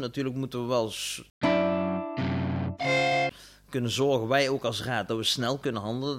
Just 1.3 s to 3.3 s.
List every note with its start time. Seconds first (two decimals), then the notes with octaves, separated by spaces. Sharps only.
1.43 F#2 D4 E4
2.18 F#2 C3
2.80 C#3 F4 C5 F5 F#5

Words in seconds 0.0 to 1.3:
Natuurlijk moeten we wel